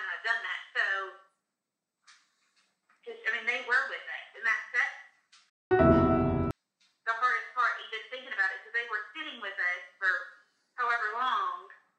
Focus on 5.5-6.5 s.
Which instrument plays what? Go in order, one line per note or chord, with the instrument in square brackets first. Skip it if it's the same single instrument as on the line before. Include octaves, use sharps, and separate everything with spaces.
[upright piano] F#4
[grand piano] F#1 E2 C3 [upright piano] E4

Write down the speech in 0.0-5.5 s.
not have done that. So, just, I mean, they were with us, and that's that's